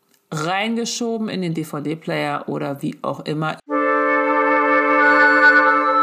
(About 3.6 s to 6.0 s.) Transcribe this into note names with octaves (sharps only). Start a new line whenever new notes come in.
D4 A4 C5
F#6
E6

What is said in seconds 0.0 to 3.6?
Reingeschoben in den DVD-Player oder wie auch immer.